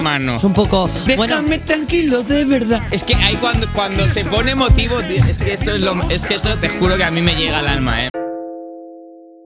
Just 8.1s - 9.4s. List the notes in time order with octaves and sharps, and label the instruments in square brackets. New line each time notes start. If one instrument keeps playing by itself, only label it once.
[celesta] E4 A4 C5 F5